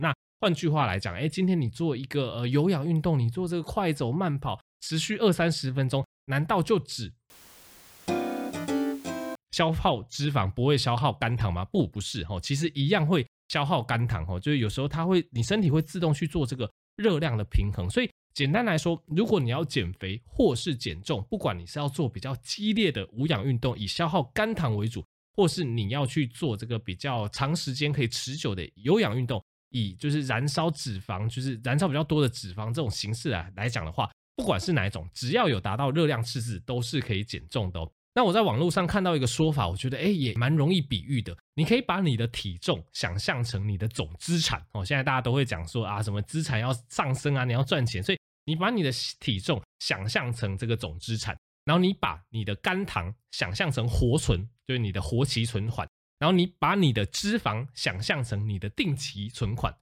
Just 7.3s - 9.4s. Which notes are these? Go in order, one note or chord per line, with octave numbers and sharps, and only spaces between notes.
G3 A#3 B3 C#4 D#4 F4
E3 D4 D#5
C#4 D4 G4 A4 D5
C4 D#4 E4 C5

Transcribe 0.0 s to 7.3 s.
那换句话来讲，哎，今天你做一个呃有氧运动，你做这个快走、慢跑，持续二三十分钟，难道就只